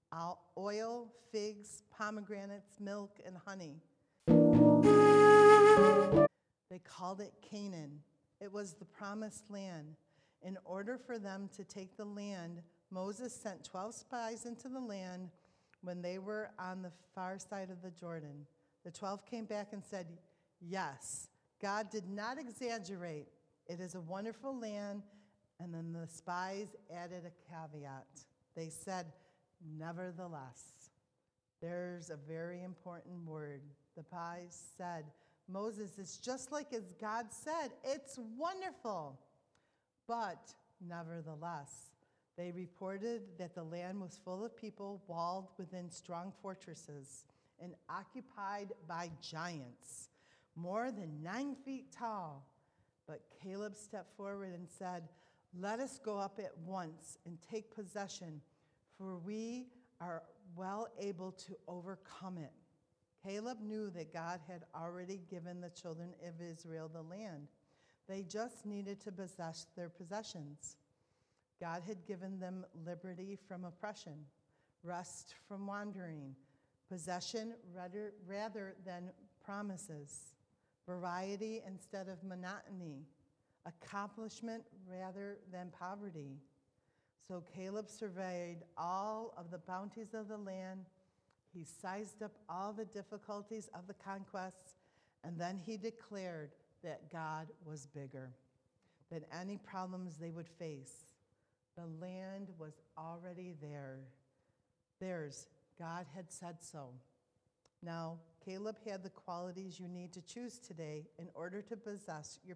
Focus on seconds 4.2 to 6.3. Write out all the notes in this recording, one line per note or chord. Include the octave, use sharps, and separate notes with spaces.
E3 A#3 D4
A#2 D4 D#4
C#4 G#4
G3 C#5
D3 E4 D5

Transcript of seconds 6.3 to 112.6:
They called it Canaan. It was the promised land. In order for them to take the land, Moses sent 12 spies into the land when they were on the far side of the Jordan. The 12 came back and said, Yes, God did not exaggerate. It is a wonderful land. And then the spies added a caveat. They said, Nevertheless. There's a very important word. The spies said, Moses, it's just like as God said, it's wonderful. But nevertheless, they reported that the land was full of people walled within strong fortresses. and occupied by giants, more than nine feet tall. But Caleb stepped forward and said, Let us go up at once and take possession, for we are well able to overcome it. Caleb knew that God had already given the children of Israel the land. They just needed to possess their possessions. God had given them liberty from oppression, rest from wandering, possession rather, rather than promises, variety instead of monotony, accomplishment rather than poverty. So Caleb surveyed all of the bounties of the land. He sized up all the difficulties of the conquests, and then he declared that God was bigger than any problems they would face. The land was already there. Theirs. God had said so. Now, Caleb had the qualities you need to choose today in order to possess your